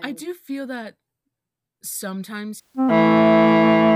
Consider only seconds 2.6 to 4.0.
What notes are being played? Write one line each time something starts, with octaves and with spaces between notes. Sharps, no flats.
C4
E3 A3